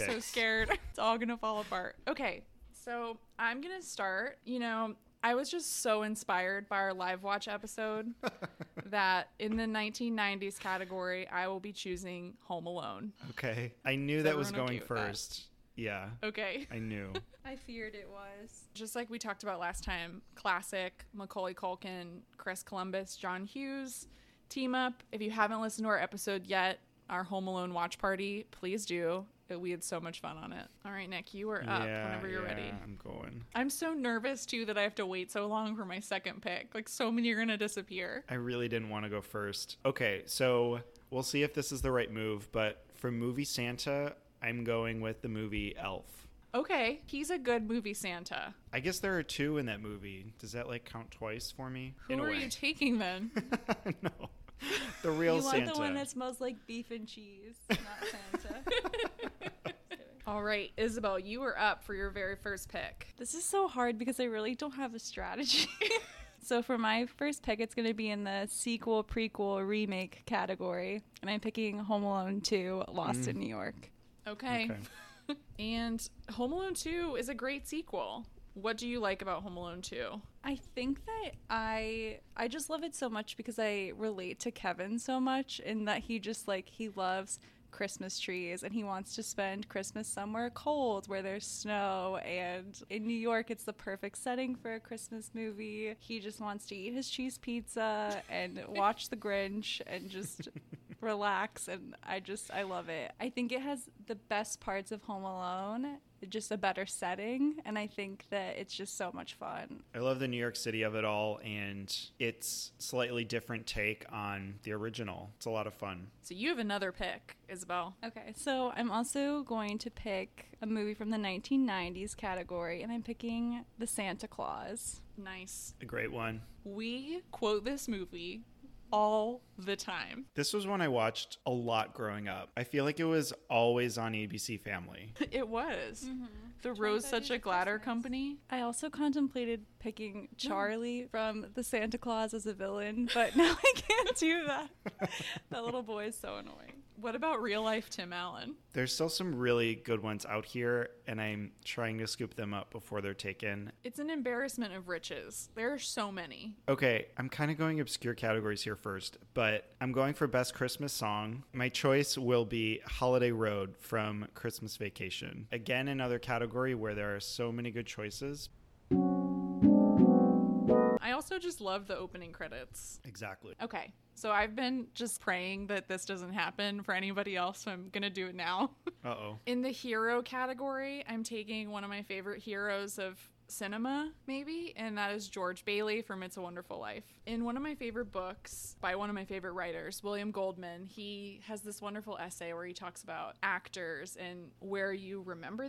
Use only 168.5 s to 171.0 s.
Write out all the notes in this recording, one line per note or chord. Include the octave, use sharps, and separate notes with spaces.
F#3 C4 C#4 F#4
G#3 B3 C4 D4
F#3 G#3 B3 C4 F#4
A#3 F#4 A4 B4 D#5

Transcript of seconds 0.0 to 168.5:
so scared. it's all gonna fall apart. Okay, so I'm gonna start. You know, I was just so inspired by our live watch episode that in the 1990s category, I will be choosing Home Alone. Okay. I knew that was everyone okay going that? first. Yeah. Okay. I knew. I feared it was. Just like we talked about last time, classic Macaulay Culkin, Chris Columbus, John Hughes team up. If you haven't listened to our episode yet, our Home Alone watch party, please do. We had so much fun on it. All right, Nick, you are up yeah, whenever you're yeah, ready. I'm going. I'm so nervous too that I have to wait so long for my second pick. Like so many are gonna disappear. I really didn't want to go first. Okay, so we'll see if this is the right move, but for movie Santa, I'm going with the movie Elf. Okay, he's a good movie Santa. I guess there are two in that movie. Does that like count twice for me? Who in a are way. you taking then? no. The real Santa. you want Santa. the one that smells like beef and cheese, not Santa. All right, Isabel, you are up for your very first pick. this is so hard because I really don't have a strategy. so for my first pick, it's going to be in the sequel, prequel, remake category, and I'm picking Home Alone 2: Lost in mm. New York. Okay. Okay. and Home Alone 2 is a great sequel. What do you like about Home Alone 2? I think that I I just love it so much because I relate to Kevin so much in that he just like he loves Christmas trees and he wants to spend Christmas somewhere cold where there's snow and in New York it's the perfect setting for a Christmas movie. He just wants to eat his cheese pizza and watch the Grinch and just relax and I just I love it. I think it has the best parts of Home Alone just a better setting. And I think that it's just so much fun. I love the New York City of it all, and it's slightly different take on the original. It's a lot of fun. So you have another pick, Isabel. Okay, so I'm also going to pick a movie from the 1990s category, and I'm picking The Santa Claus. Nice. A great one. We quote this movie all the time. This was one I watched a lot growing up. I feel like it was always on ABC Family. It was. Mm-hmm. The Rose Such a Glatter Company. I also contemplated picking hmm. Charlie from The Santa Claus as a villain, but now I can't do that. that little boy is so annoying. What about real life Tim Allen? There's still some really good ones out here, and I'm trying to scoop them up before they're taken. It's an embarrassment of riches. There are so many. Okay, I'm kind of going obscure categories here first, but I'm going for Best Christmas Song. My choice will be Holiday Road from Christmas Vacation. Again, another category where there are so many good choices.